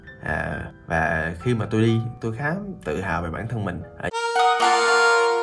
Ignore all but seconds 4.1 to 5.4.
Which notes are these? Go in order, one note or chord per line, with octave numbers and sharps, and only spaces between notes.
A#4
F#5 D#6
A#3 F4 A#4 F#5 A5
C#5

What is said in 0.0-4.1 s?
à, và khi mà tôi đi tôi khá tự hào về bản thân mình ở